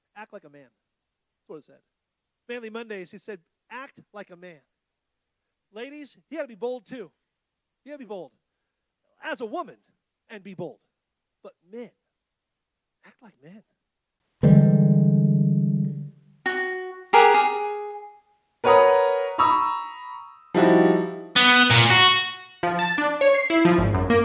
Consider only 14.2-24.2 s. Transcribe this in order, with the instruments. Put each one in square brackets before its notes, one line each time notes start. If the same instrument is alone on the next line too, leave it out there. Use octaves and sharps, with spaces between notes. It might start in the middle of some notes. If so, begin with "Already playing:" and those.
[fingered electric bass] D3 E3 G3 G#3
[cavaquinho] F#4
G4 G#4 A#4 F#5
G#4
[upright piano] A#4 B4 C#5 F#5 A#5 D#6
A#5 B5 C#6 D#6 E6
F3 G3 D#4 E4 F#4
[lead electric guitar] B3
A#2
F#4
[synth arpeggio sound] F3
A5
D4
C#5
C7
E4
F3
G#1
F#2
A#3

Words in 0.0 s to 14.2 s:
Act like a man. That's what it said. Manly Mondays, he said, act like a man. Ladies, you got to be bold too. You got to be bold. As a woman, and be bold. But men, act like men.